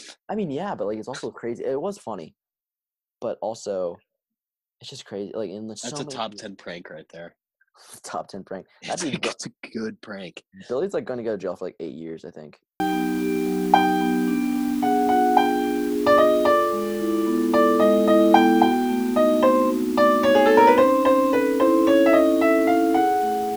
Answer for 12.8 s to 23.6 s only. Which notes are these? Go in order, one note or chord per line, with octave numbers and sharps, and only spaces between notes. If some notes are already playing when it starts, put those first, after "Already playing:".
Already playing: F#3 D#4 G4 G5
B3
G4
F#3
D#4 G5
B3
D4
D4
G#4 F#5
F4 F#5
D4 G5
D4
G#4
D5
F4 D#5
A4 D5
G#3
E4
B3
A4 D5
G#3 D#5
E4 D#5
B3 G5
F#4 G5
A3
D#4 D#5
C4 C5
F#4
A3 D5
D#4 C#5
G#4
A4
C4
A#4
B4
C#4 C5
C#4 C5
A4 B4
E4 C5
C#4 C#5
E5
C#4 D#5
A4 E5
E4 F5
G#4 F#5
A3